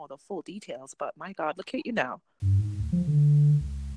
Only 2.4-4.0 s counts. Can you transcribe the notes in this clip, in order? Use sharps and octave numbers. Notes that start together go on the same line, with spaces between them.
G2
G#2
D2
F3
D3
C#2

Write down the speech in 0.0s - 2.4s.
know the full details, but my God, look at you now.